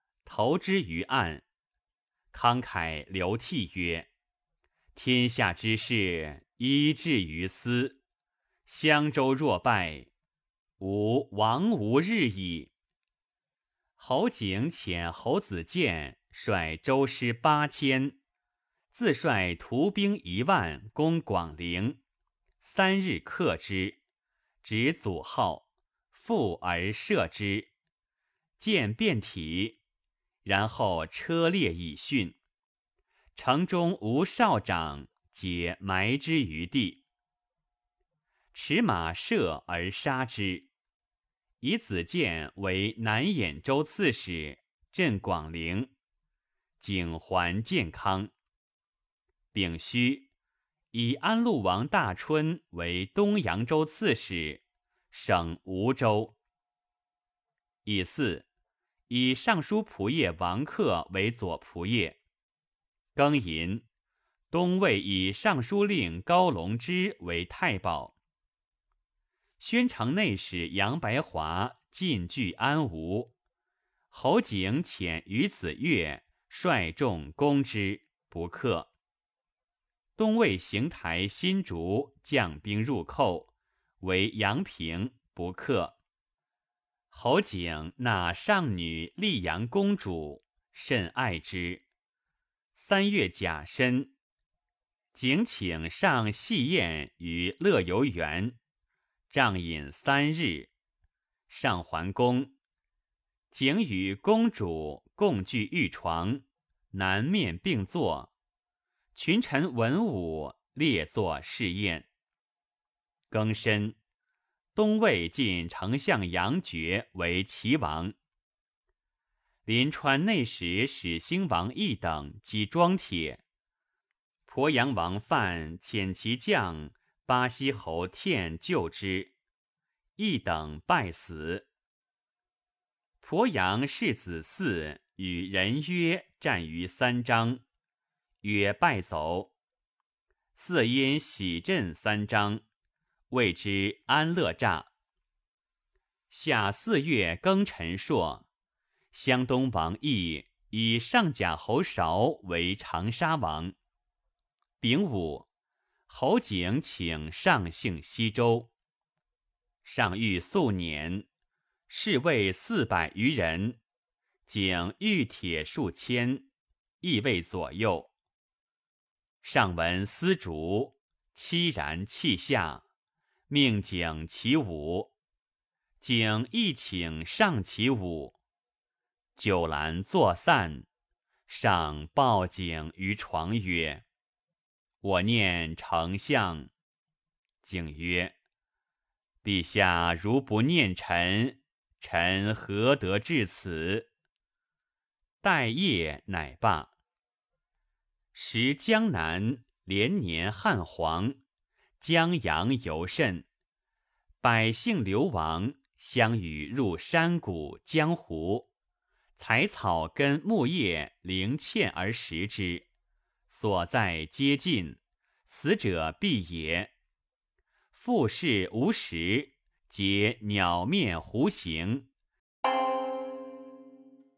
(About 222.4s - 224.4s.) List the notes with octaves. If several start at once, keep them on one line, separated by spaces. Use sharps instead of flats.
C#3 C4 C6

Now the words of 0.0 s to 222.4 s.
投之于案，慷慨流涕曰：“天下之事，依至于斯。襄州若败，吾亡无日矣。”侯景遣侯子建率周师八千，自率徒兵一万攻广陵，三日克之，执祖号。复而射之，箭遍体，然后车裂以殉。城中无少长，皆埋之于地。持马射而杀之。以子建为南兖州刺史，镇广陵。景还健康。丙戌，以安陆王大春为东扬州刺史。省吴州。以四，以尚书仆射王克为左仆射。庚寅，东魏以尚书令高龙之为太保。宣城内史杨白华进据安吴，侯景遣于子越率众攻之，不克。东魏邢台新竹将兵入寇。为阳平不克，侯景纳上女溧阳公主，甚爱之。三月甲申，景请上戏宴于乐游园，帐饮三日。上桓公，景与公主共聚玉床，南面并坐，群臣文武列坐侍宴。庚申，东魏晋丞相杨爵为齐王。临川内史史兴王义等及庄铁，鄱阳王范遣其将巴西侯天救之，一等败死。鄱阳世子嗣与人约战于三章，曰败走。嗣因喜镇三章，谓之安乐诈。夏四月庚辰朔，湘东王义以上甲侯韶为长沙王。丙午，侯景请上幸西周。上谕素年，侍卫四百余人，景御铁数千，亦位左右。上闻丝竹，凄然泣下，命景起舞。景亦请上起舞。酒阑坐散，上抱景于床曰：“我念丞相。”景曰：“陛下如不念臣，臣何得至此？”待夜乃罢。时江南连年旱黄，江洋尤甚，百姓流亡，相与入山谷江湖，采草根木叶，灵嵌而食之，所在皆尽，死者必也。复士无食，皆鸟面狐形，